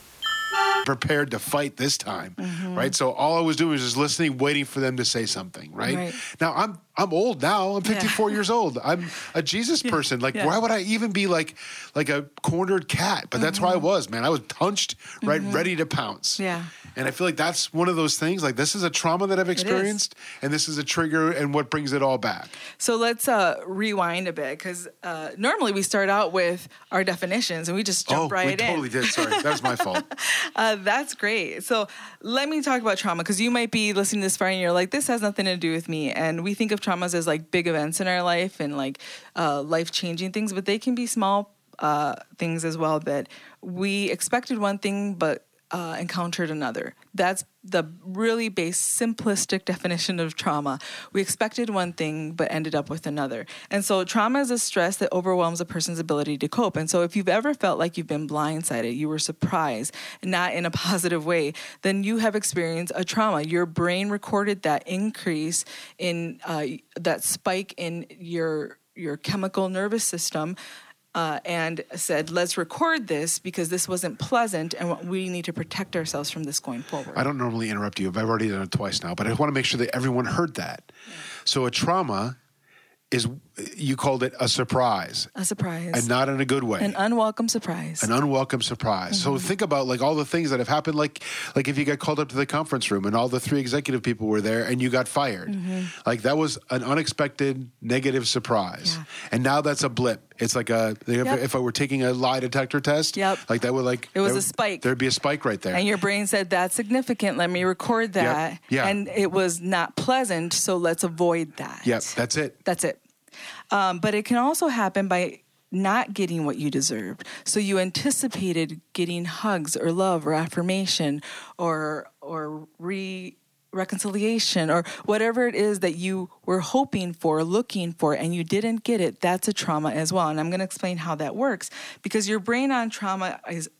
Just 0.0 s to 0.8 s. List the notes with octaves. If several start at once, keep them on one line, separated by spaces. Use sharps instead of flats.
E6 A6 G7
G4 A5 F6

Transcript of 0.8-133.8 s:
prepared to fight this time, mm-hmm. right? So all I was doing was just listening, waiting for them to say something, right? Right. Now I'm I'm old now. I'm 54 years old. I'm a Jesus person. Like, Yeah. why would I even be like like a cornered cat? But that's where I was, man. I was punched, right, ready to pounce. Mm-hmm. Yeah. And I feel like that's one of those things. Like this is a trauma that I've experienced, and this is a trigger, and what brings it all back. So let's uh, rewind a bit because uh, normally we start out with our definitions and we just jump oh, right we in. totally did. Sorry, that was my fault. Uh, that's great. So let me talk about trauma because you might be listening to this far and you're like, this has nothing to do with me. And we think of traumas as like big events in our life and like uh, life changing things, but they can be small uh, things as well that we expected one thing but uh, encountered another. That's the really base, simplistic definition of trauma. We expected one thing but ended up with another. And so trauma is a stress that overwhelms a person's ability to cope. And so if you've ever felt like you've been blindsided, you were surprised, not in a positive way, then you have experienced a trauma. Your brain recorded that increase in uh, that spike in your your chemical nervous system uh, and said, let's record this because this wasn't pleasant and we need to protect ourselves from this going forward. I don't normally interrupt you. I've already done it twice now, but I want to make sure that everyone heard that. So a trauma is you called it a surprise, a surprise. and not in a good way. An unwelcome surprise. an unwelcome surprise. So Mm-hmm. think about like all the things that have happened. Like like if you got called up to the conference room and all the three executive people were there and you got fired, like that was an unexpected negative surprise. Mm-hmm. Yeah. And now that's a blip. It's like a if, Yep. if I were taking a lie detector test, Yep. like that would like It was there- a spike. There'd be a spike right there. and your brain said, that's significant. Let me record that. Yeah. And it was not pleasant. So let's avoid that. yep, that's it. That's it. Um, but it can also happen by not getting what you deserved. So you anticipated getting hugs or love or affirmation or or re reconciliation or whatever it is that you were hoping for, looking for, and you didn't get it, that's a trauma as well. And I'm going to explain how that works because your brain on trauma is,